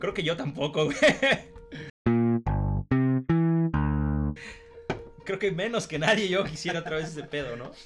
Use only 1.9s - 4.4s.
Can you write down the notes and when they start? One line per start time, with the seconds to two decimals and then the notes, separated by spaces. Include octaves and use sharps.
2.06 A#2
2.47 G1
2.91 C3
3.29 E3
3.74 D2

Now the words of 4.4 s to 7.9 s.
creo que menos que nadie yo quisiera otra vez ese pedo, ¿no?